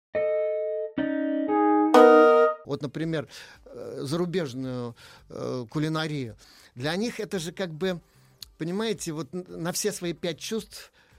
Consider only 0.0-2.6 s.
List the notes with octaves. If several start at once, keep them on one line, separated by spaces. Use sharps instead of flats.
A4 D#5
C#4 D#4 D5
D#4 G#4
B3 A#4 D#5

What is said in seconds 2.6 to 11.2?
Вот, например, э, зарубежную э, кулинарию. Для них это же как бы, понимаете, вот на все свои пять чувств